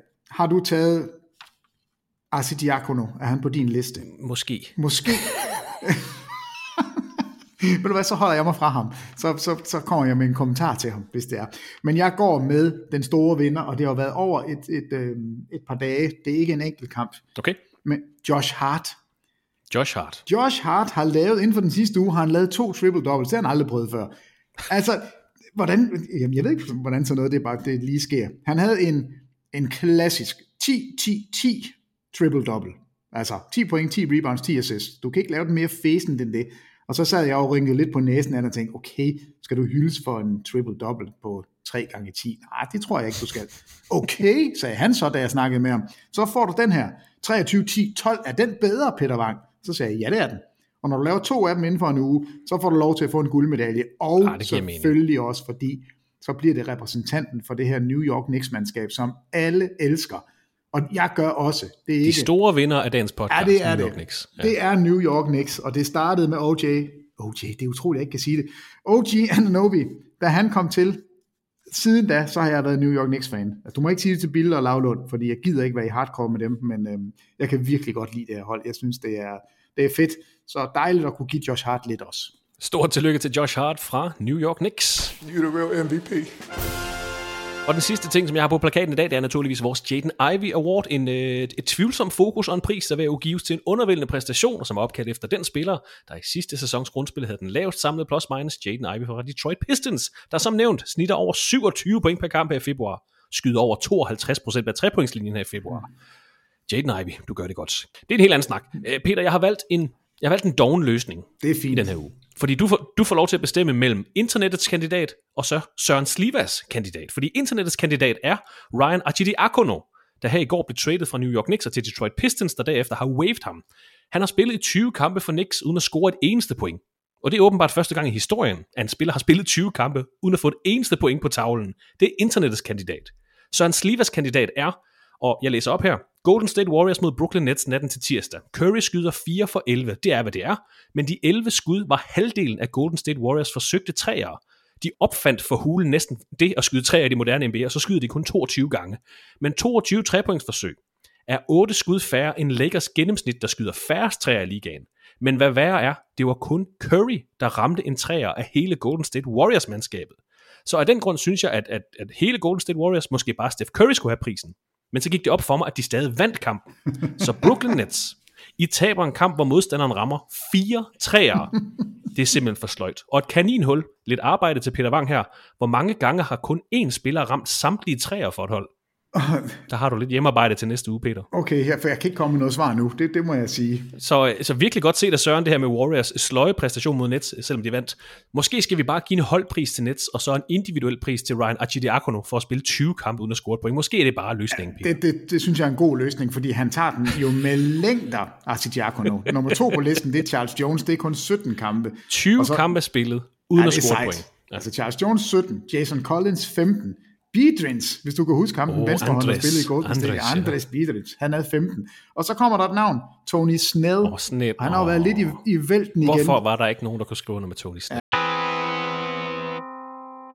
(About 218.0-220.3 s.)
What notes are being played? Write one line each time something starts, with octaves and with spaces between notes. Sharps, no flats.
E3 B3 C4 G#4 B4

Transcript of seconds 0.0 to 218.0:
har du taget Arcidiacono? Er han på din liste? Måske. Måske. Ved du hvad, så holder jeg mig fra ham. Så, så, så kommer jeg med en kommentar til ham, hvis det er. Men jeg går med den store vinder, og det har været over et, et, øh, et par dage. Det er ikke en enkelt kamp. Okay. Men Josh Hart. Josh Hart. Josh Hart har lavet, inden for den sidste uge, har han lavet to triple doubles. Det har han aldrig prøvet før. Altså, hvordan, jamen, jeg ved ikke, hvordan sådan noget det, bare, det lige sker. Han havde en, en klassisk 10-10-10 triple double. Altså 10 point, 10 rebounds, 10 assists. Du kan ikke lave den mere fæsen end det. Og så sad jeg og rynkede lidt på næsen af og tænkte, okay, skal du hyldes for en triple-double på 3 gange 10? Nej, det tror jeg ikke, du skal. Okay, sagde han så, da jeg snakkede med ham. Så får du den her. 23, 10, 12. Er den bedre, Peter Wang? Så sagde jeg, ja, det er den. Og når du laver to af dem inden for en uge, så får du lov til at få en guldmedalje. Og Ah, giver mening. selvfølgelig også, fordi så bliver det repræsentanten for det her New York Knicks-mandskab, som alle elsker. Og jeg gør også. Det er De ikke, store vinder af dagens podcast. Ja, det er New det. York Knicks. Ja. Det er New York Knicks, og det startede med OJ. OJ, det er utroligt, jeg ikke kan sige det. OG Ananobi, da han kom til, siden da, så har jeg været New York Knicks-fan. Altså, Du må ikke sige det til Bill og Lavlund, fordi jeg gider ikke være i hardcore med dem, men øhm, jeg kan virkelig godt lide det her hold. Jeg synes, det er, det er fedt. Så dejligt at kunne give Josh Hart lidt også. Stort tillykke til Josh Hart fra New York Knicks. You're the real MVP. Og den sidste ting, som jeg har på plakaten i dag, det er naturligvis vores Jaden Ivey Award. En, øh, et, et tvivlsomt fokus og en pris, der vil jo gives til en undervældende præstation, som er opkaldt efter den spiller, der i sidste sæsons grundspil havde den lavest samlede plus minus Jaden Ivey fra Detroit Pistons, der som nævnt snitter over 27 point per kamp her i februar, skyder over 52% af trepointslinjen her i februar. Jaden Ivey, du gør det godt. Det er en helt anden snak. Øh, Peter, jeg har valgt en, jeg har valgt en doven løsning Det er i fint. den her uge. Fordi du får, du får lov til at bestemme mellem internettets kandidat og så Søren Slivas kandidat. Fordi internettets kandidat er Ryan Archidiakono, der her i går blev traded fra New York Knicks og til Detroit Pistons, der derefter har waived ham. Han har spillet i 20 kampe for Knicks uden at score et eneste point. Og det er åbenbart første gang i historien, at en spiller har spillet 20 kampe uden at få et eneste point på tavlen. Det er internettets kandidat. Søren Slivas kandidat er, og jeg læser op her, Golden State Warriors mod Brooklyn Nets natten til tirsdag. Curry skyder 4 for 11, det er hvad det er, men de 11 skud var halvdelen af Golden State Warriors forsøgte træer. De opfandt for hulen næsten det at skyde træer i det moderne NBA, og så skyder de kun 22 gange. Men 22 trepointsforsøg er 8 skud færre end Lakers gennemsnit, der skyder færrest træer i ligaen. Men hvad værre er, det var kun Curry, der ramte en træer af hele Golden State Warriors-mandskabet. Så af den grund synes jeg, at, at, at hele Golden State Warriors, måske bare Steph Curry skulle have prisen. Men så gik det op for mig, at de stadig vandt kampen. Så Brooklyn Nets, I taber en kamp, hvor modstanderen rammer fire træer. Det er simpelthen for sløjt. Og et kaninhul, lidt arbejde til Peter Wang her. Hvor mange gange har kun én spiller ramt samtlige træer for et hold? Der har du lidt hjemmearbejde til næste uge, Peter. Okay, her, for jeg kan ikke komme med noget svar nu, det, det må jeg sige. Så, så virkelig godt set af Søren, det her med Warriors sløje præstation mod Nets, selvom de vandt. Måske skal vi bare give en holdpris til Nets, og så en individuel pris til Ryan Archidiakono for at spille 20 kampe uden at score et point. Måske er det bare løsningen, Peter. Det, det, det synes jeg er en god løsning, fordi han tager den jo med længder, Archidiakono. Nummer to på listen, det er Charles Jones, det er kun 17 kampe. 20 Og så- kampe spillet uden Ja, at score et point. Ja. Altså Charles Jones 17, Jason Collins 15, Biedrins, hvis du kan huske ham, den Åh, venstre hånd, der Andres. spillede i Golden State, Andres, ja. Andres Biedrins, han havde 15. Og så kommer der et navn, Tony Snell. Åh, Snell. Han har jo været lidt i, i vælten igen. Hvorfor var der ikke nogen, der kunne skrive under med Tony Snell?